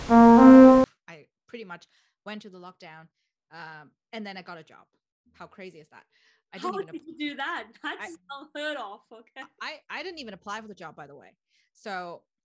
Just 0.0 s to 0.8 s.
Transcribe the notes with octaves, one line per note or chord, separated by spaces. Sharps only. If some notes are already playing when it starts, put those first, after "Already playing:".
A#3
C4